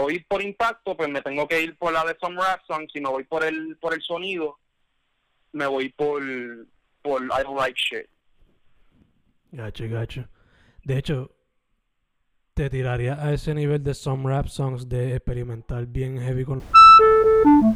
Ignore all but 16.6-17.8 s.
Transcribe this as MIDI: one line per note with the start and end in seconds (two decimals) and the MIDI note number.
16.75 16.99 88
16.99 17.22 69
17.24 17.44 69
17.45 17.59 62
17.61 17.70 57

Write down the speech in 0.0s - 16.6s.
voy por impacto, pues me tengo que ir por la de Some Rap Songs. Si me voy por el por el sonido, me voy por por I don't like shit. Gacho, gacho. De hecho, te tiraría a ese nivel de some rap songs de experimental bien heavy con